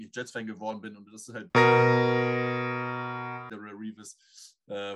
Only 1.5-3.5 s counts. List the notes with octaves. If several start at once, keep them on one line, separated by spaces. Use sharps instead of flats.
B2 A#4 A#6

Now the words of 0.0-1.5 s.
ich Jets-Fan geworden bin und das ist halt